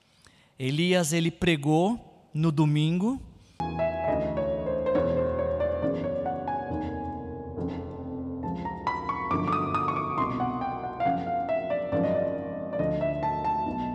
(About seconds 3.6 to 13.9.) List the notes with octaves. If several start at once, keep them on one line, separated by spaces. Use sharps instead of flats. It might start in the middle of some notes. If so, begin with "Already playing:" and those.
Already playing: E2 C#3 E3 G#5
E5
E5
D2 C#3 E3 D#5
C#5
C5
C5
E1 E2 B2 C#5
C5
C#5
D5
F#1 E2 C#3 D5
C#5
F#5
G#5
F1 D#2 D#3
F1 F2 C#3
C#2 C#3 F3 A5
A#5
B5
C#6
G1 F#2 D3 F3 D6
D6
D#6
D#6
C#6
D6
C2 B2 C6
F#5
G5
F#5
F5
F#1 F#2 C#3 F3 F#5
F5
E5
D5
G#1 F#2 C#3 F3 D5
D#5
D5
D5
D2 D3 F3 D#5
E5
A5
A5
B1 B2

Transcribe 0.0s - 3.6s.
Elias ele pregou no domingo,